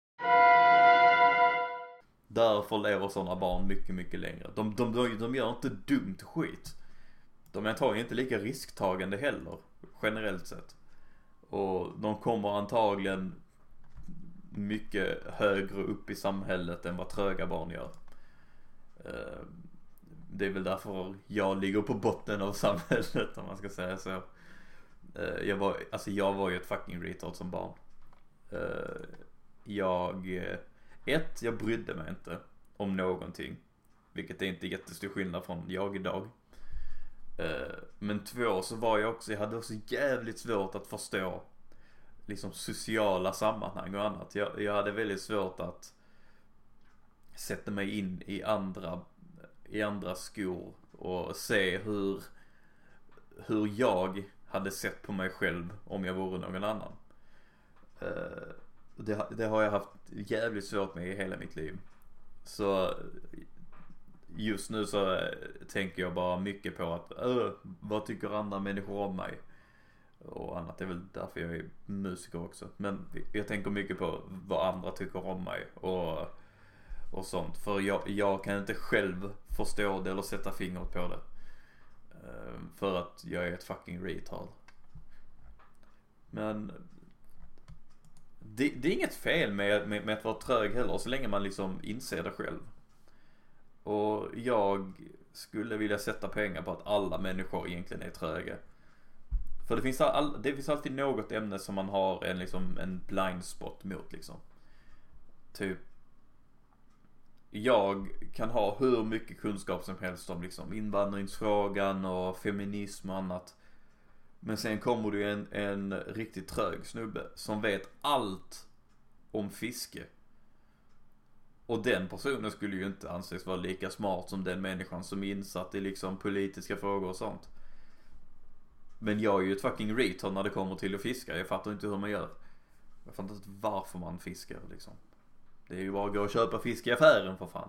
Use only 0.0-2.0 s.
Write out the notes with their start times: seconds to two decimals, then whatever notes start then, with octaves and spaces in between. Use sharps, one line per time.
0.23 B4 F5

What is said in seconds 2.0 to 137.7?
Därför lever sådana barn mycket, mycket längre. De, de, de, de gör inte dumt skit. De är antagligen inte lika risktagande heller, generellt sett. Och de kommer antagligen mycket högre upp i samhället än vad tröga barn gör. Eh, det är väl därför jag ligger på botten av samhället om man ska säga så. Eh, jag var, alltså jag var ju ett fucking retard som barn. Eh, jag, ett, jag brydde mig inte om någonting. Vilket är inte jättestor skillnad från jag idag. Men två, så var jag också, jag hade också jävligt svårt att förstå liksom sociala sammanhang och annat. Jag, jag hade väldigt svårt att sätta mig in i andra, i andra skor och se hur, hur jag hade sett på mig själv om jag vore någon annan. Eh, det, det har jag haft jävligt svårt med i hela mitt liv. Så just nu så tänker jag bara mycket på att, vad tycker andra människor om mig? Och annat. Det är väl därför jag är musiker också. Men jag tänker mycket på vad andra tycker om mig och, och sånt. För jag, jag kan inte själv förstå det eller sätta fingret på det. Eh, för att jag är ett fucking retard. Men det, det, är inget fel med, med, med, att vara trög heller så länge man liksom inser det själv. Och jag skulle vilja sätta pengar på att alla människor egentligen är tröga. För det finns, all, det finns alltid något ämne som man har en, liksom, en blind spot mot liksom. Typ jag kan ha hur mycket kunskap som helst om liksom invandringsfrågan och feminism och annat. Men sen kommer det en, en riktigt trög snubbe som vet allt om fiske. Och den personen skulle ju inte anses vara lika smart som den människan som är insatt i liksom politiska frågor och sånt. Men jag är ju ett fucking retard när det kommer till att fiska. Jag fattar inte hur man gör. Jag fattar inte varför man fiskar liksom. Det är ju bara att gå och köpa fisk i affären för fan.